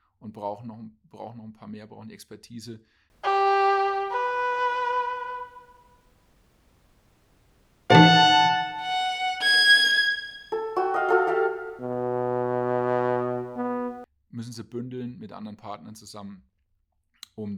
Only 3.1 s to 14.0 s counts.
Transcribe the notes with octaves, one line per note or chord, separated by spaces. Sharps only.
G4
B4
A1 D#3 F#5 A5
F#5
G#6
A4
F#4 G5
D#5 F5
F#4 A4 F5
G4 F5 G5 A5
B2
B3